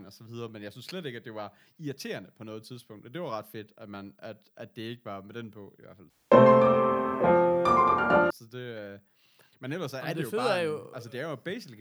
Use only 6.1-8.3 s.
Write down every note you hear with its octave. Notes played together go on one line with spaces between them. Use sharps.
C3 A3 C4 C5
C6
D6
F3 C4
D6
C6
D6
F6
F3 D4 F6